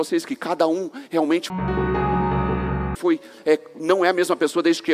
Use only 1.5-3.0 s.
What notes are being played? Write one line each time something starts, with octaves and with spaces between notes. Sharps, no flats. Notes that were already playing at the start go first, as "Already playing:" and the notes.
Already playing: F#3
C#2
F#4
B2
C#2 G#4
F#3
C#2
B2
C#2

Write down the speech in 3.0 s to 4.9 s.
foi, é, não é a mesma pessoa desde que